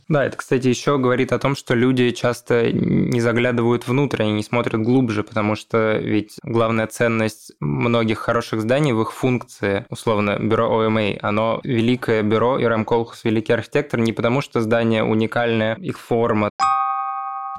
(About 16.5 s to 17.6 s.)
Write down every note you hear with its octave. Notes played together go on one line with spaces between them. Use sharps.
G5 C#6 D#6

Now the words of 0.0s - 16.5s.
Да, это, кстати, еще говорит о том, что люди часто не заглядывают внутрь, они не смотрят глубже, потому что ведь главная ценность многих хороших зданий в их функции, условно, бюро ОМА, оно великое бюро, и Рамколхус великий архитектор не потому, что здание уникальное, их форма,